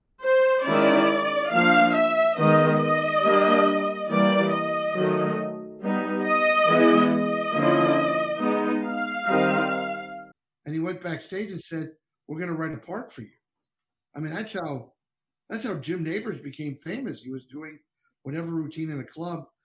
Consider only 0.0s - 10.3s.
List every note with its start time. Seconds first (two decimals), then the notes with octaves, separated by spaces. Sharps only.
0.23 C5
0.66 D#3 G#3 C#4 E4 D5
1.52 F3 A#3 D4 F5
1.95 E5
2.38 D#3 G#3 B3 D#4 D#5
2.81 D#5
3.24 G3 A#3 D4
4.10 E3 G3 A#3 D5
4.53 D#5
4.96 D#3 F#3 A3
5.82 G3 B3 D#4
6.25 D#5
6.68 E3 G#3 B3 E4
7.11 D#5
7.54 D3 F3 A#3 C#4 E4
8.40 G#3 B3 D#4
8.83 F5
9.25 D#3 G3 C4 D#4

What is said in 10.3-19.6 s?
And he went backstage and said, we're going to write a part for you. I mean, that's how that's how Jim Nabors became famous. He was doing whatever routine in a club.